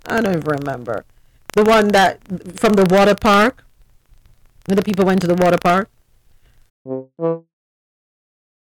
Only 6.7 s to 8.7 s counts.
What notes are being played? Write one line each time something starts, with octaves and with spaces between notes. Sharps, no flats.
C3
E3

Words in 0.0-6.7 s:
I don't even remember. The one that from the water park. When the people went to the water park.